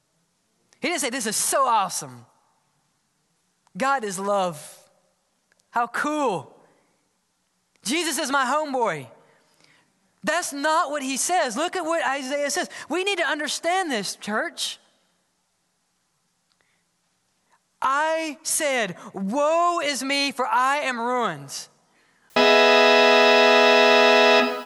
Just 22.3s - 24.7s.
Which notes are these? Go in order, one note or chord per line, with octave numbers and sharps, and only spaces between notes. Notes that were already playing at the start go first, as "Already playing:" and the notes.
B3 G#4 D#5 E5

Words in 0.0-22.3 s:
He didn't say, This is so awesome. God is love. How cool. Jesus is my homeboy. That's not what he says. Look at what Isaiah says. We need to understand this, church. I said, Woe is me, for I am ruined.